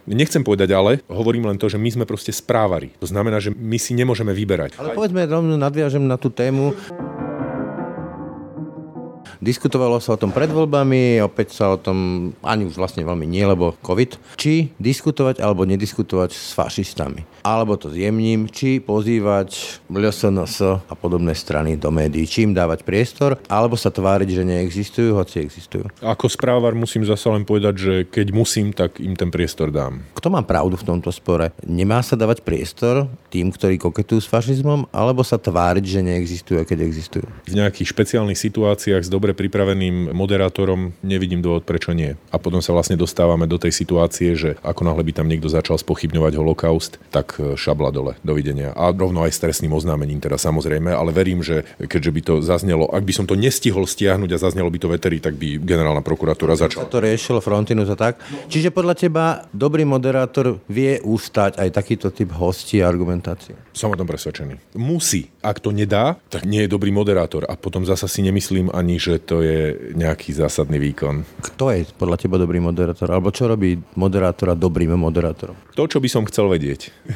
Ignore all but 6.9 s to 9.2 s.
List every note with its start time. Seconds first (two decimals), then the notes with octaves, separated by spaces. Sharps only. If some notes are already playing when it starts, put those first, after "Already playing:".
Already playing: F3
6.99 D2 C4
7.18 D2 B3
7.29 D4
7.39 C2 C4
7.48 B3
7.58 C2 G#3
7.78 F3 B3
7.97 D#2 C4
8.17 G2
8.36 G2
8.57 D#3
8.76 D#3
8.95 F3 B3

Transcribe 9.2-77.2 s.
Diskutovalo sa o tom pred voľbami, opäť sa o tom ani už vlastne veľmi nie, lebo COVID. Či diskutovať alebo nediskutovať s fašistami. Alebo to zjemním, či pozývať LSNS a podobné strany do médií. Či im dávať priestor, alebo sa tváriť, že neexistujú, hoci existujú. Ako správar musím zase len povedať, že keď musím, tak im ten priestor dám. Kto má pravdu v tomto spore? Nemá sa dávať priestor tým, ktorí koketujú s fašizmom, alebo sa tváriť, že neexistujú, keď existujú? V nejakých špeciálnych situáciách s dobre pripraveným moderátorom nevidím dôvod, prečo nie. A potom sa vlastne dostávame do tej situácie, že ako náhle by tam niekto začal spochybňovať holokaust, tak e, šabla dole. Dovidenia. A rovno aj s trestným oznámením teda samozrejme, ale verím, že keďže by to zaznelo, ak by som to nestihol stiahnuť a zaznelo by to veteri, tak by generálna prokuratúra začala. To riešilo Frontinus a tak. Čiže podľa teba dobrý moderátor vie ústať aj takýto typ hostí a argumentácie? Som o tom presvedčený. Musí. Ak to nedá, tak nie je dobrý moderátor. A potom zasa si nemyslím ani, že to je nejaký zásadný výkon. Kto je podľa teba dobrý moderátor? Alebo čo robí moderátora dobrým moderátorom? To, čo by som chcel vedieť.